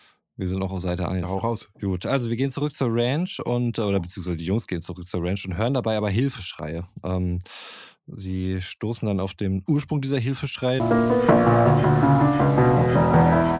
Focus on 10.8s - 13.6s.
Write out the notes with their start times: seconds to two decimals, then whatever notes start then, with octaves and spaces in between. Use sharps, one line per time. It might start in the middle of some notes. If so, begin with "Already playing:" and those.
Already playing: A#2 E4
10.91 A#3
11.10 B3
11.29 A#1
11.46 A#2
11.65 D2
11.84 D2
12.03 C#3
12.20 D4
12.40 C#2
12.58 B2
12.76 E1
12.95 E1
13.14 E2
13.32 E4